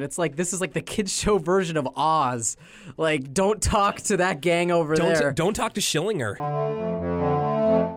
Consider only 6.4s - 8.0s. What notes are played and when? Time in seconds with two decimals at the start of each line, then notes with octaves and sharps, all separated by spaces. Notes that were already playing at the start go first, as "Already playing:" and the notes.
Already playing: D3
6.53 A3
6.75 F2
6.97 F2
7.19 D3
7.41 A3
7.63 F2